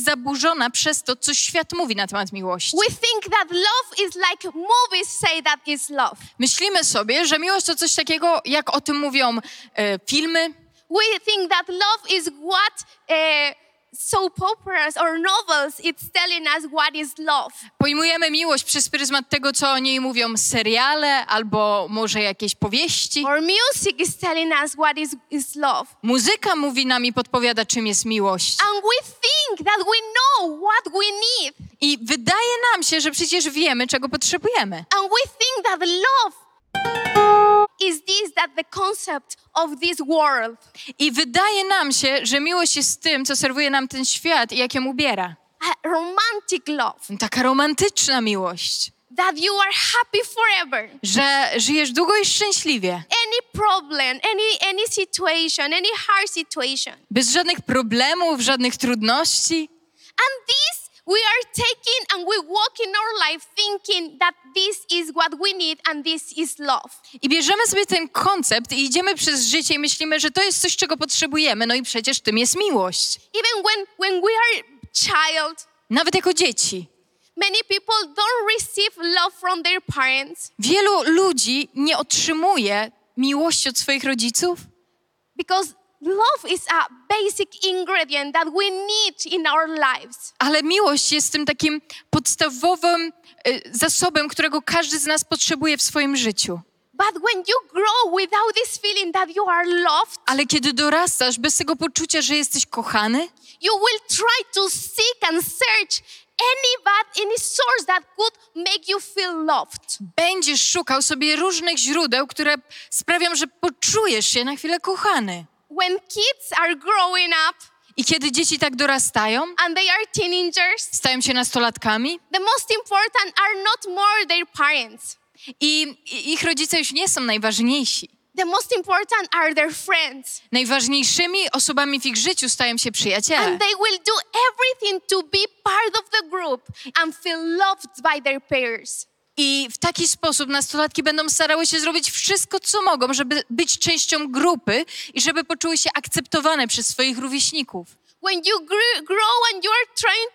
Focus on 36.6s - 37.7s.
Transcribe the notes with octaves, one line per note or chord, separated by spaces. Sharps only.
G5
A#4
A5
F#5
G#4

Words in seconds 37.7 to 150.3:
is this, that the concept of this world. I wydaje nam się, że miłość jest tym, co serwuje nam ten świat i jak ją ubiera. A romantic love. Taka romantyczna miłość, That you are happy forever. że żyjesz długo i szczęśliwie, Any problem, any, any situation, any hard situation. bez żadnych problemów, żadnych trudności. And this we are taking and we walk in our life thinking that this is what we need and this is love. I bierzemy sobie ten koncept i idziemy przez życie i myślimy, że to jest coś, czego potrzebujemy, no i przecież tym jest miłość. Even when, when we are child, Nawet jako dzieci. many people don't receive love from their parents Wielu ludzi nie otrzymuje miłości od swoich rodziców, because love is a basic ingredient that we need in our lives. ale miłość jest tym takim podstawowym y, zasobem, którego każdy z nas potrzebuje w swoim życiu. But when you grow without this feeling that you are loved, Ale kiedy dorastasz bez tego poczucia, że jesteś kochany, you will try to seek and search any bad, any source that could make you feel loved. Będziesz szukał sobie różnych źródeł, które sprawią, że poczujesz się na chwilę kochany. When kids are growing up I kiedy dzieci tak dorastają, and they are teenagers, stają się nastolatkami the most important are not more their parents. i i ich rodzice już nie są najważniejsi. The most important are their friends. Najważniejszymi osobami w ich życiu stają się przyjaciele. And they will do everything to be part of the group and feel loved by their peers. I w taki sposób nastolatki będą starały się zrobić wszystko, co mogą, żeby być częścią grupy i żeby poczuły się akceptowane przez swoich rówieśników. When you gr- grow and you are trying